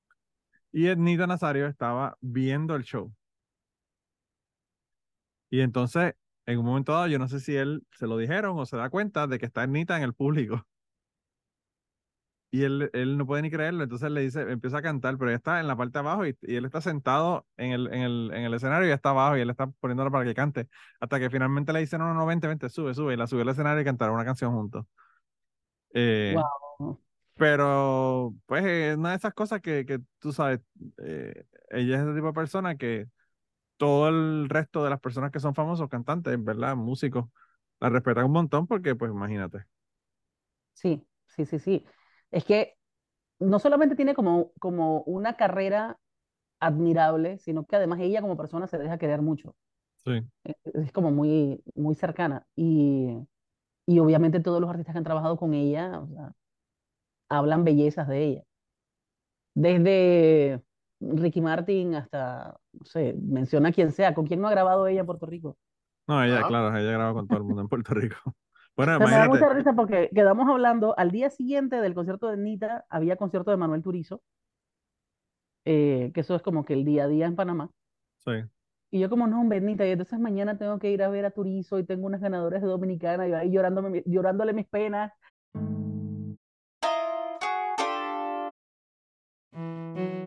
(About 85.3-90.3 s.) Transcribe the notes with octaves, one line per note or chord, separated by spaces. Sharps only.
G#2 D#3 A3
E4 F4 D#5 A#5
F#4 G#4
D4 F4 G4 A4
E3
F#3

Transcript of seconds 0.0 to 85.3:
Y Ednita Nazario estaba viendo el show. Y entonces en un momento dado, yo no sé si él se lo dijeron o se da cuenta de que está Ernita en el público. Y él, él no puede ni creerlo, entonces le dice, empieza a cantar, pero ella está en la parte de abajo y, y él está sentado en el, en el, en el escenario y está abajo y él está poniéndola para que cante. Hasta que finalmente le dice, no, no, no, vente, vente, sube, sube. Y la subió al escenario y cantaron una canción juntos. Eh, Wow. pero, pues, es una de esas cosas que, que tú sabes, eh, ella es ese tipo de persona que todo el resto de las personas que son famosos, cantantes, ¿verdad? Músicos, la respetan un montón porque, pues, imagínate. Sí, sí, sí, sí. Es que no solamente tiene como, como una carrera admirable, sino que además ella como persona se deja querer mucho. Sí. Es, es como muy, muy cercana. Y, y obviamente todos los artistas que han trabajado con ella, o sea, hablan bellezas de ella. Desde Ricky Martin hasta, no sé, menciona a quien sea, con quién no ha grabado ella en Puerto Rico. No, ella, Ajá. claro, ella graba con todo el mundo en Puerto Rico. Bueno, me da mucha risa porque quedamos hablando, al día siguiente del concierto de Nita, había concierto de Manuel Turizo, eh, que eso es como que el día a día en Panamá. Sí. Y yo como, no, hombre, Nita, y entonces mañana tengo que ir a ver a Turizo y tengo unas ganadoras de Dominicana y ahí llorándome, llorándole mis penas